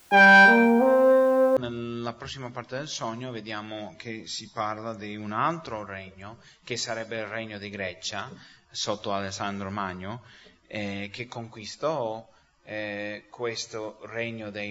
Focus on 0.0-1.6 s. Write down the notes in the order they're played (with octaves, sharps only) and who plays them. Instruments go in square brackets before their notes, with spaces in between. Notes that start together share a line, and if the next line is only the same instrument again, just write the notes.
[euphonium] G3 [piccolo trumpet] G5
[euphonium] A#3
C4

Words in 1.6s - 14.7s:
nella prossima parte del sogno, vediamo che si parla di un altro regno, che sarebbe il regno di Grecia, sotto Alessandro Magno, eh, che conquistò eh, questo regno dei